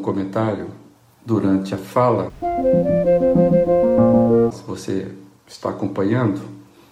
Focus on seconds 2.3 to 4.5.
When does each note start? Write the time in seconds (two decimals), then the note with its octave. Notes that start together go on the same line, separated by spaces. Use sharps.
2.42 F4 F5
2.57 C4
2.63 C5
2.73 F3
2.84 D5
2.89 F3
3.05 F4 C5
3.20 C4 C5
3.35 F3 C5
3.51 F3 C5
3.67 F4 C5
3.82 A#3
3.98 A#2
4.13 A#2
4.29 F4 A#4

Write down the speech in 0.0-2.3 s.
comentário durante a fala,